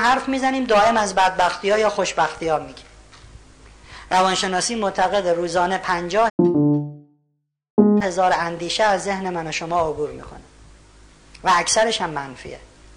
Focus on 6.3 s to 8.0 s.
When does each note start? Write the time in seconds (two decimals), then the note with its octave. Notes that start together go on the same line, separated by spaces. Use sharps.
6.39 F3
6.54 D3
7.78 G#3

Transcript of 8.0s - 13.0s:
هزار اندیشه از ذهن من و شما عبور می‌کنه. و اکثرش هم منفیه.